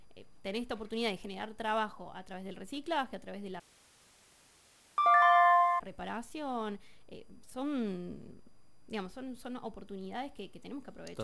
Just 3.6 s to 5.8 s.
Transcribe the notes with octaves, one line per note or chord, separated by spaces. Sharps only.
D6
F5
A6
C6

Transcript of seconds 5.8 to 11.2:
reparación, son digamos, son, son oportunidades que, tenemos que aprovechar.